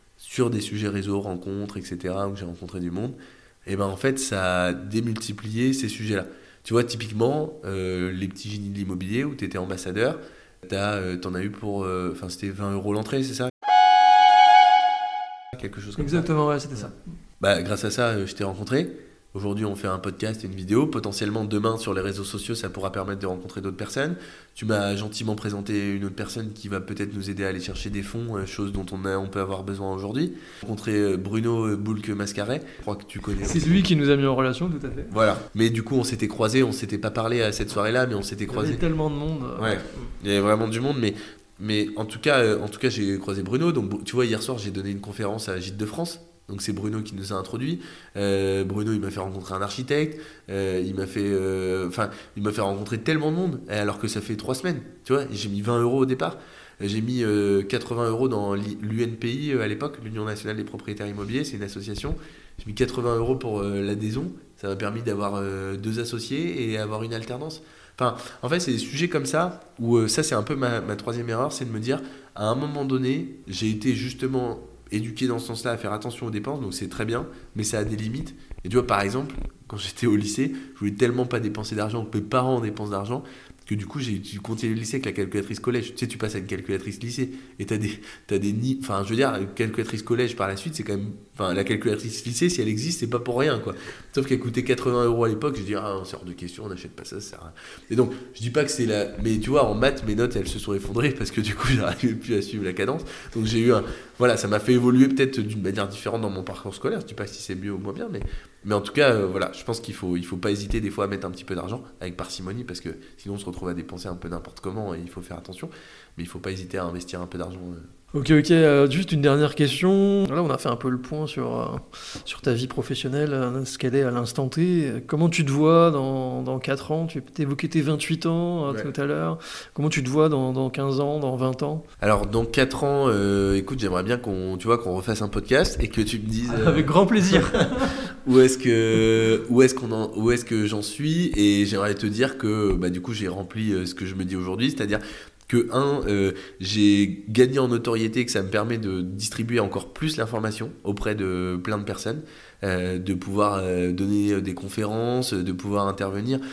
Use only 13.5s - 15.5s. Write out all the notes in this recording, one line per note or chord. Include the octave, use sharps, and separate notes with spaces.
F#5 G#5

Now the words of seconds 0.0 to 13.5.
sur des sujets réseau, rencontres, etc., où j'ai rencontré du monde, et ben en fait, ça a démultiplié ces sujets-là. Tu vois, typiquement, euh, les petits génies de l'immobilier où tu étais ambassadeur, euh, t'en as eu pour. Euh, enfin, c'était 20 euros l'entrée, c'est ça?